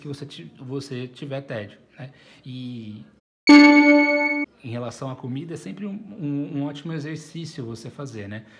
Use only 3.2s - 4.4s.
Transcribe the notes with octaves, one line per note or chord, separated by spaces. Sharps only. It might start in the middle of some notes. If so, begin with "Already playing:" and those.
D4 C#7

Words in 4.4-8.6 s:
em relação à comida é sempre um, um, um ótimo exercício você fazer, né?